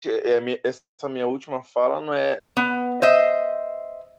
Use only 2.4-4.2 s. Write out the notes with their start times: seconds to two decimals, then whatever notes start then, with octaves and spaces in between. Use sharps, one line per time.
2.57 B3
3.02 C5 D#5 E5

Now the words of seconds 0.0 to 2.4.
é, minha, essa minha última fala não é,